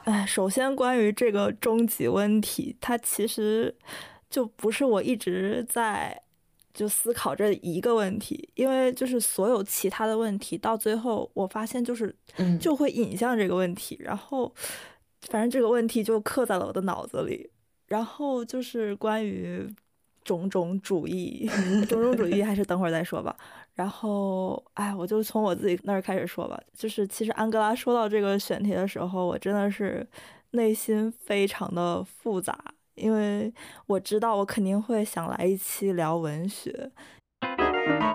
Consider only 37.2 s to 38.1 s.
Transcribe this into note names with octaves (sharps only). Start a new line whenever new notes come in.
C4 F4 B4
D2 D4 D#4 F#4 G#4 D#5 E5 B5
D#4 A#4 F5
D#3 D4
A3 D#4 A#4 C#5 B5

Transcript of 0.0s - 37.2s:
哎，首先关于这个终极问题，它其实。就不是我一直在就思考这一个问题，因为就是所有其他的问题到最后，我发现就是就会引向这个问题，然后反正这个问题就刻在了我的脑子里。然后就是关于种种主义，种种主义还是等会儿再说吧。然后哎，我就从我自己那儿开始说吧。就是其实安哥拉说到这个选题的时候，我真的是内心非常的复杂。因为我知道我肯定会想来一期聊文学，